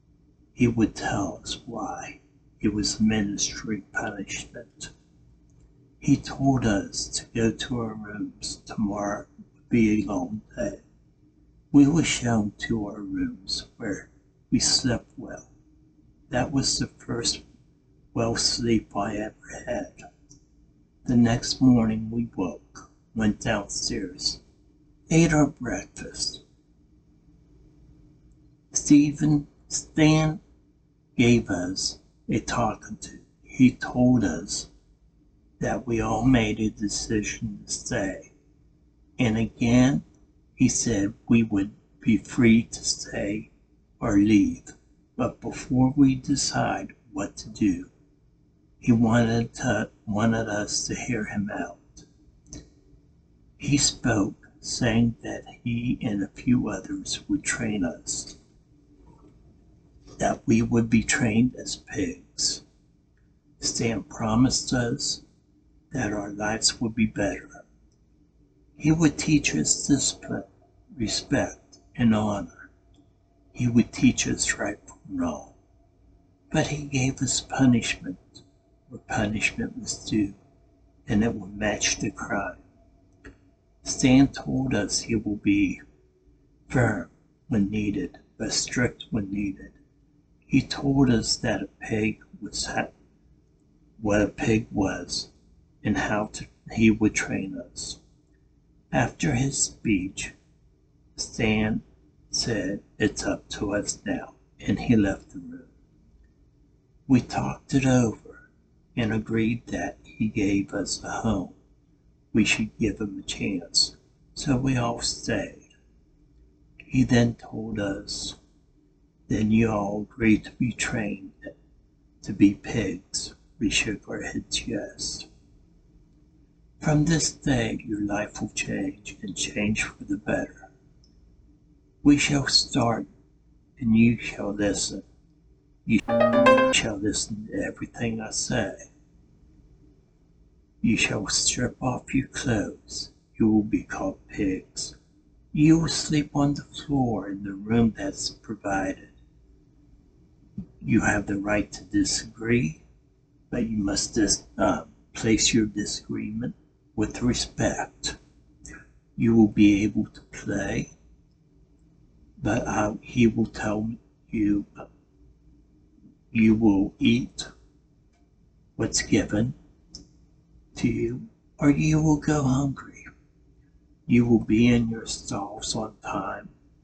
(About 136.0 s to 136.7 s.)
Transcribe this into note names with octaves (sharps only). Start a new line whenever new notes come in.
A#2 D5
D#5
C2 D5
C5
C5